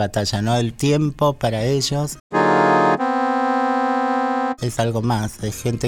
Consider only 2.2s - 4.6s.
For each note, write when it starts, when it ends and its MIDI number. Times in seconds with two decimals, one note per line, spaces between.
2.33 2.94 50
2.33 2.94 54
2.33 2.94 58
2.33 2.94 63
2.33 2.94 65
2.33 2.94 68
2.99 4.52 59
2.99 4.52 60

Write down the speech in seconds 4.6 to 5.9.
es algo más, es gente